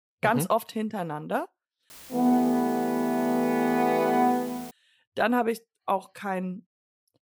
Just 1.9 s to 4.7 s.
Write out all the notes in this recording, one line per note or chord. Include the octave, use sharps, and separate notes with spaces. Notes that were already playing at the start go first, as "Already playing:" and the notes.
E3 G3 A3 B3